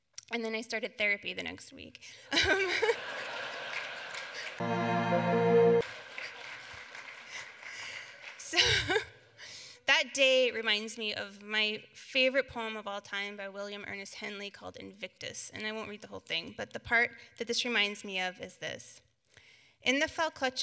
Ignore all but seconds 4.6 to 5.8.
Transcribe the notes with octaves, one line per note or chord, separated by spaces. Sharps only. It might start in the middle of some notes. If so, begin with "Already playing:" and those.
Already playing: A#2 F3 A#3 F4 D5
C5
C5
A#4
A#4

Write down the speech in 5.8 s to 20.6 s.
so that day reminds me of my favorite poem of all time by William Ernest Henley called Invictus. And I won't read the whole thing, but the part that this reminds me of is this In the fell clutch